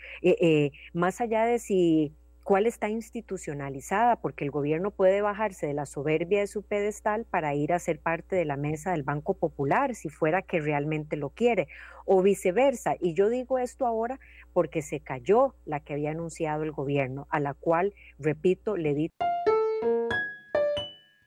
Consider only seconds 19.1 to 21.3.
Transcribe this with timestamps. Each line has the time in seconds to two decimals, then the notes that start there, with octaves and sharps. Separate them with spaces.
19.21 F5
19.46 A4
19.82 A#3
20.11 G#6
20.55 D5
20.77 F#7